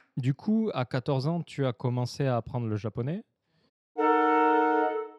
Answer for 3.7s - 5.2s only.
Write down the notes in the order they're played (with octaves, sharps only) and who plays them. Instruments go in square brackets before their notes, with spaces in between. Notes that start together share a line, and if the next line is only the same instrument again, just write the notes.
[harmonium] D#4 A#4 F#5 [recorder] A4